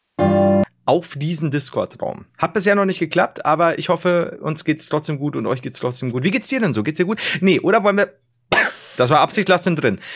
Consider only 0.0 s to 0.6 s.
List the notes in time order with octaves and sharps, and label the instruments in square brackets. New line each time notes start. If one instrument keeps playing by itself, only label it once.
[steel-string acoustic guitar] G2 E3 G3 F4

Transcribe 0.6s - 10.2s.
auf diesen Discord-Raum. Hat bisher noch nicht geklappt, aber ich hoffe, uns geht's trotzdem gut und euch geht's trotzdem gut. Wie geht's dir denn so? Geht's dir gut? Nee, oder wollen wir, das war Absicht, lass den drin.